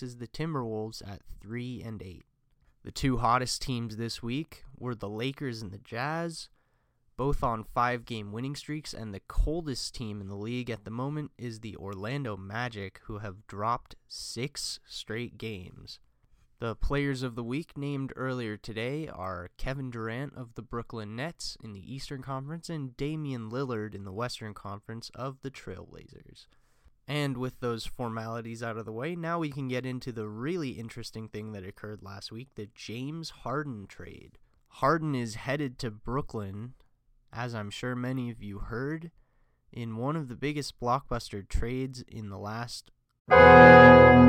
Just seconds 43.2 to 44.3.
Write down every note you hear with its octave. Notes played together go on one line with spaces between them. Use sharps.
E2 B2 G#4 B4 C5 F#5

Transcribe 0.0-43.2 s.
is the Timberwolves at 3 and 8. The two hottest teams this week were the Lakers and the Jazz, both on 5-game winning streaks, and the coldest team in the league at the moment is the Orlando Magic who have dropped 6 straight games. The players of the week named earlier today are Kevin Durant of the Brooklyn Nets in the Eastern Conference and Damian Lillard in the Western Conference of the Trailblazers. And with those formalities out of the way, now we can get into the really interesting thing that occurred last week the James Harden trade. Harden is headed to Brooklyn, as I'm sure many of you heard, in one of the biggest blockbuster trades in the last